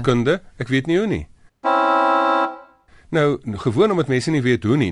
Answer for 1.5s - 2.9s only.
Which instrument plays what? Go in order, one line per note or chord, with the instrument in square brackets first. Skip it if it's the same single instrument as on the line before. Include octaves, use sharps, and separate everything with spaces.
[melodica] C4 C#4 E4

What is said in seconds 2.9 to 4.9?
Nou gewoon omdat mense nie weet hoe nie.